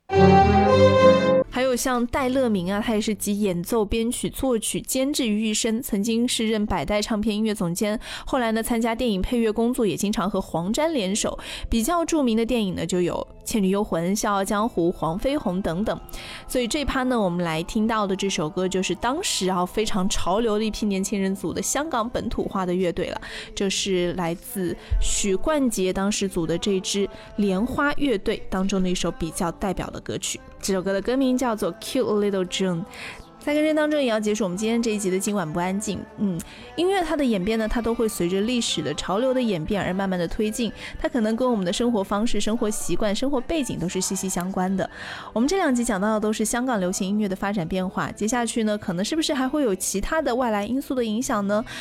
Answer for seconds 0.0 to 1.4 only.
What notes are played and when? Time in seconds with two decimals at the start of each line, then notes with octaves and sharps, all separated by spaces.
0.13 F#2 D3 F#3 G4
0.42 E2 B2 G#3
0.70 G2 D3 G3 C5
0.98 F#2 C#3 E3 G#3 C5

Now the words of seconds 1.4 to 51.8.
还有像戴乐明啊，他也是集演奏、编曲、作曲、监制于一身，曾经是任百代唱片音乐总监。后来呢，参加电影配乐工作，也经常和黄沾联手。比较著名的电影呢，就有《倩女幽魂》《笑傲江湖》《黄飞鸿》等等。所以这趴呢，我们来听到的这首歌，就是当时啊非常潮流的一批年轻人组的香港本土化的乐队了。这是来自许冠杰当时组的。这一支莲花乐队当中的一首比较代表的歌曲，这首歌的歌名叫做《Cute Little June》。在歌声当中也要结束我们今天这一集的今晚不安静。嗯，音乐它的演变呢，它都会随着历史的潮流的演变而慢慢的推进，它可能跟我们的生活方式、生活习惯、生活背景都是息息相关的。我们这两集讲到的都是香港流行音乐的发展变化，接下去呢，可能是不是还会有其他的外来因素的影响呢？